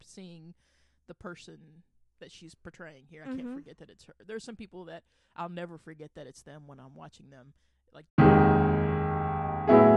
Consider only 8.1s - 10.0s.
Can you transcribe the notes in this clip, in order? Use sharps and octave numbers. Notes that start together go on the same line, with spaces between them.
F1 D#2 D#3 G#3
A2 F#3 B3 E4 G#4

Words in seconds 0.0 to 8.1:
seeing the person that she's portraying here. I can't Mhm. forget that it's her. There's some people that I'll never forget that it's them when I'm watching them. Like